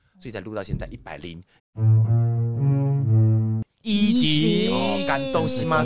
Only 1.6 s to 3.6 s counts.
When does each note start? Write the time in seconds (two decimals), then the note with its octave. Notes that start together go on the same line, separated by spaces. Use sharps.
1.76 A2
2.06 A#2
2.56 C#3
3.04 A2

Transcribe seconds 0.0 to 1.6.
所以才录到现在一百零。